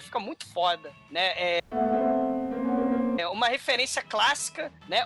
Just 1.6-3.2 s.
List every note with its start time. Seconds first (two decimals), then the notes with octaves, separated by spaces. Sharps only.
1.71 A3 B3
1.85 A3 B3
1.93 C4
1.98 A3 B3
2.51 A#3 C4
2.65 B3 C#4
2.78 A#3 C4
2.91 A#3 C4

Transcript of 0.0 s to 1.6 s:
Fica muito foda, né?